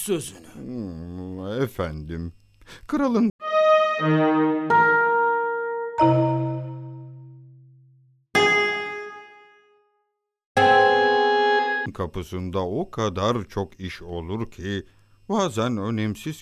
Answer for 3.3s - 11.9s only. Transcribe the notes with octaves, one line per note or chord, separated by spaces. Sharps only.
D#5
D#3
A#4
C3 E4 D#5 A#5
G#4
B3 C4 G#4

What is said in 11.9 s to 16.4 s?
kapısında o kadar çok iş olur ki bazen önemsiz